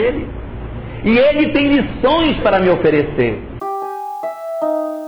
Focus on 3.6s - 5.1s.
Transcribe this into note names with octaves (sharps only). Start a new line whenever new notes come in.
G4
G#5
E5
D#4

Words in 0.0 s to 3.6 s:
Ele. E Ele tem lições para me oferecer.